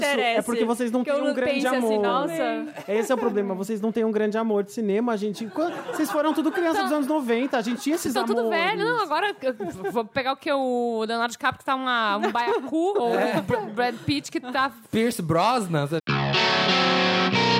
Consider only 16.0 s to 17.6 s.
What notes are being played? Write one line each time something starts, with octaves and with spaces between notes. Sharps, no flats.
C#2
F#3 A3
F#3 C4
B1 A#4